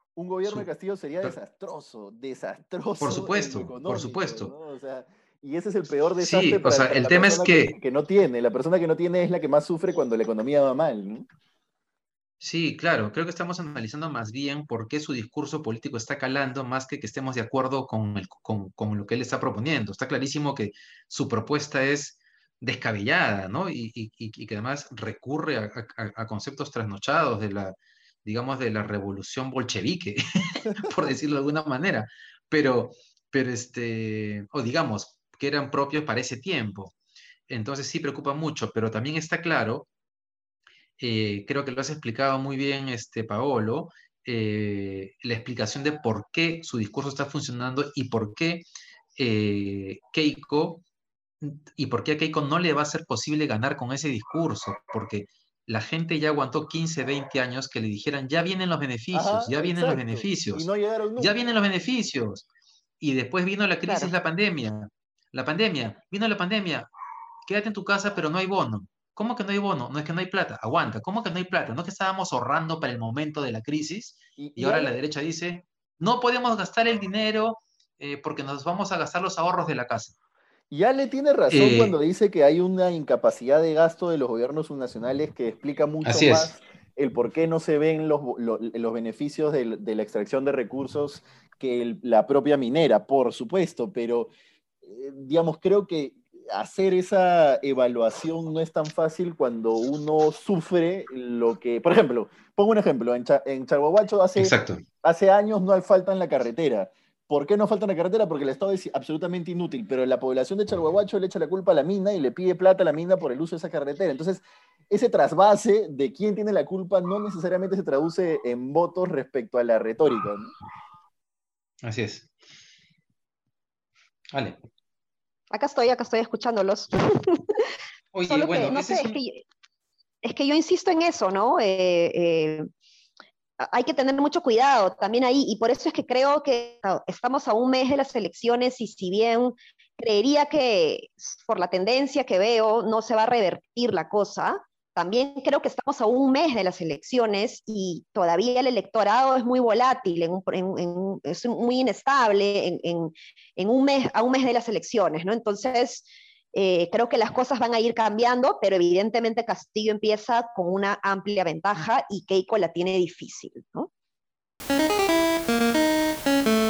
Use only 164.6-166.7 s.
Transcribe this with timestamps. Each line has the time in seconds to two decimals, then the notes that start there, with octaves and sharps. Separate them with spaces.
164.70 C#4
164.79 D#4
164.90 G#4
164.99 G4
165.09 E4
165.48 A#3
165.61 A#3
165.75 D#4
166.26 C#4
166.46 A3